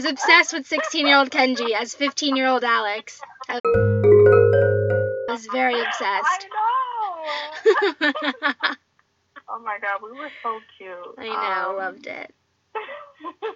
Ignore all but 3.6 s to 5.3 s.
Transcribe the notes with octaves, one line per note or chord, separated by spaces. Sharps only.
A#4
G#2 C5
G#4
F#4
G#4
C5
A#4
C#5
C5
C5